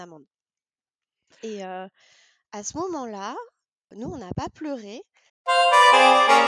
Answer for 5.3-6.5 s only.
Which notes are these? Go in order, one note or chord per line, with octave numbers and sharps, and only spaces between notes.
C5 F5
B4 D5
C4 G#4
D5
A#3 C#4 G#4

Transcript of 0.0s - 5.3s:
amande. Et à ce moment-là, nous, on n'a pas pleuré.